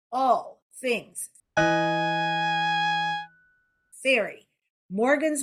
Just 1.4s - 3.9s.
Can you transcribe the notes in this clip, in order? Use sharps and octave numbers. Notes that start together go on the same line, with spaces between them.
E3 D#5 G#5 F#6